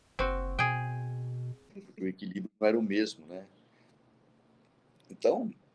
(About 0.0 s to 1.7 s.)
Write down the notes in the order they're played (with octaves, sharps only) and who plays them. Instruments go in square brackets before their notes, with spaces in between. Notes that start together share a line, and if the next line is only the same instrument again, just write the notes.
[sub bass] F#1 [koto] C4 F#4
[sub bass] B2 [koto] G#4 G5